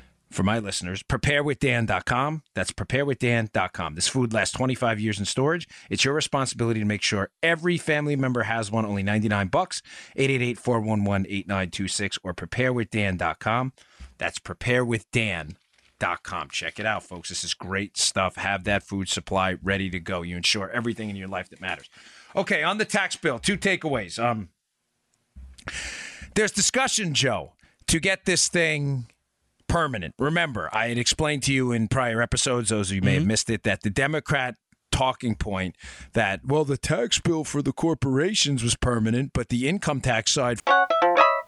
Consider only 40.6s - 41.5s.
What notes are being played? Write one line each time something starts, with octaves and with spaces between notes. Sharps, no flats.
C#4 C#5 F#5
E5
F3
C#5 D#5 E5 B5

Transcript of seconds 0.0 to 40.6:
for my listeners, preparewithdan.com. That's preparewithdan.com. This food lasts 25 years in storage. It's your responsibility to make sure every family member has one. Only 99 bucks. 888 411 8926 or preparewithdan.com. That's preparewithdan.com. Check it out, folks. This is great stuff. Have that food supply ready to go. You ensure everything in your life that matters. Okay, on the tax bill, two takeaways. Um, there's discussion, Joe, to get this thing permanent. Remember, I had explained to you in prior episodes, those of you may have mm-hmm. missed it, that the Democrat talking point that, well, the tax bill for the corporations was permanent, but the income tax side